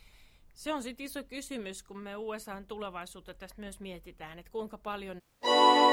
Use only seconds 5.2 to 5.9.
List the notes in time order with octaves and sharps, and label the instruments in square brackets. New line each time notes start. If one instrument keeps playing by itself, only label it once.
[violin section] B3 D4 F#4 A4 B5